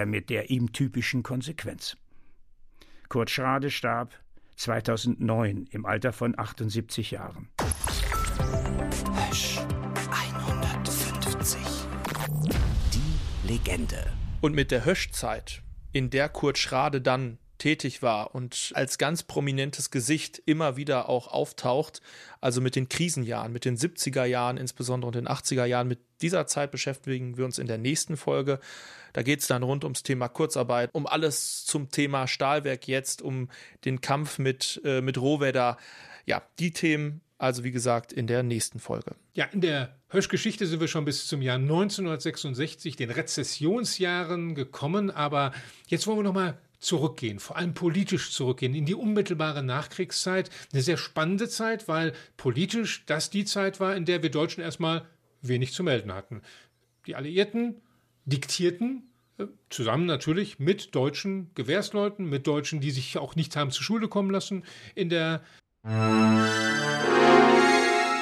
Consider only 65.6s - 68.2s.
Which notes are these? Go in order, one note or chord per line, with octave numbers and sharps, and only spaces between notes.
A2 E6
F#6 G6 A6 B6
D3 G6
A#3 C4 F4 F#4 G#4
F5 G#5 A#6 C7 C#7
E6